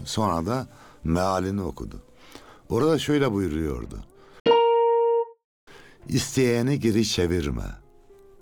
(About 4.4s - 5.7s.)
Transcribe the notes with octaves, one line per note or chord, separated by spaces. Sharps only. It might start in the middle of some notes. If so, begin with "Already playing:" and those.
A#4 A#5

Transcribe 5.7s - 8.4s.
İsteyeni geri çevirme.